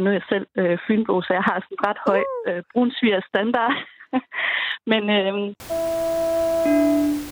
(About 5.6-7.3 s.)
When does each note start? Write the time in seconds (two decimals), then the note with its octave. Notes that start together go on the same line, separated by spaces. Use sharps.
5.70 E4
6.66 D4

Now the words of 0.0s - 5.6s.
Nu er jeg selv øh, fynbo, så jeg har sådan en ret høj øh, brunsviger standard. men, øh,